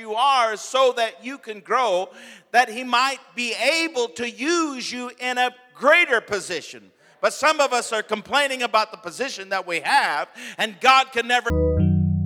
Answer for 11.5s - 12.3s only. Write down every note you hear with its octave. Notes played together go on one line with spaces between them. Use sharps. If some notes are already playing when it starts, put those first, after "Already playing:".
Already playing: D#2 D#3 F#3 D#4 B4
F#2 D#3 F#3